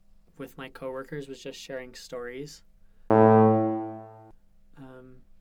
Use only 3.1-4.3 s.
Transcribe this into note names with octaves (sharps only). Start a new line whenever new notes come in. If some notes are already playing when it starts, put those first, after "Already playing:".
Already playing: A2